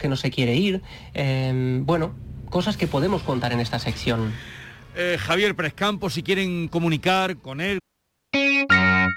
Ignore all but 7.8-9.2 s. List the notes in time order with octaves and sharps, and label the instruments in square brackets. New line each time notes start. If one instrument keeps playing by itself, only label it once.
[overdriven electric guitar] C#4
[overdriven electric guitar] F#2 [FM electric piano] F6 A#6 C#7